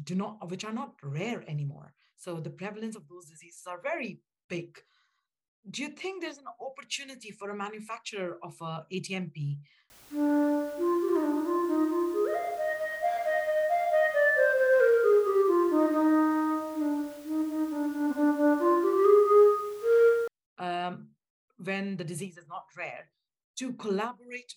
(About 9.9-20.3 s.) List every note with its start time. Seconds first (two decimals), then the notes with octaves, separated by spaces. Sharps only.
10.11 D4
10.79 F4
11.02 G4
11.09 F4
11.16 D#4
11.23 D4
11.37 D#4
11.46 F4
11.68 D#4
11.90 F4
12.13 G#4
12.26 D#5
12.35 F5
12.57 D#5
12.79 D#5
13.02 F5
13.25 D#5
13.46 D#5
13.69 F5
13.91 D#5
14.14 D5
14.36 C5
14.58 C5
14.71 C5
14.80 A#4
15.03 G#4
15.25 G4
15.48 F4
15.70 D#4
15.92 D#4
16.74 D#4
16.81 D4
17.26 D#4
17.48 D#4
17.70 D4
17.93 D4
18.10 C4
18.15 D4
18.37 D4
18.60 F4
18.83 G4
18.96 G4
19.05 G#4
19.27 G#4
19.82 A#4